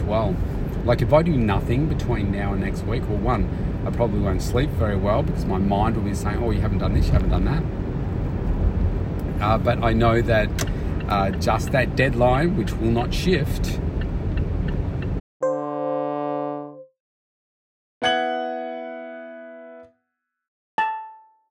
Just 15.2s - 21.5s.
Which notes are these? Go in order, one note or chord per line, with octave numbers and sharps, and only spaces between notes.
D3 C5
B3 E4 F#5 G#6 F#7
A5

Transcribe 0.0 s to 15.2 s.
well. Like if I do nothing between now and next week, well, one, I probably won't sleep very well because my mind will be saying, oh, you haven't done this, you haven't done that uh, but I know that uh, just that deadline, which will not shift,